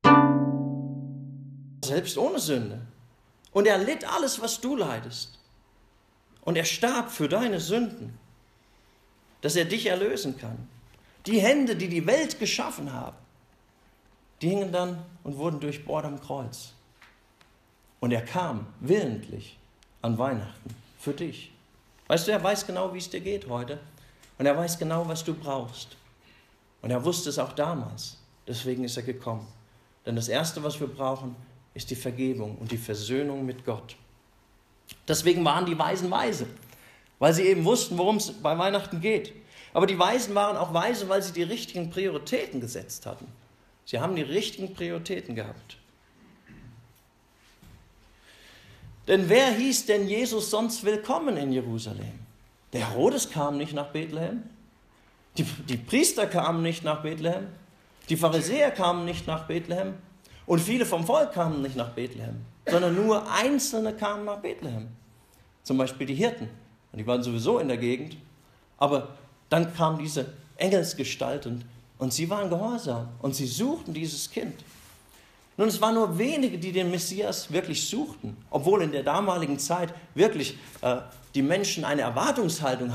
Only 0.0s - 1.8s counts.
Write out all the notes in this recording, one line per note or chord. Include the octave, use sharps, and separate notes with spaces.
C#3 B3 D4 D5 A5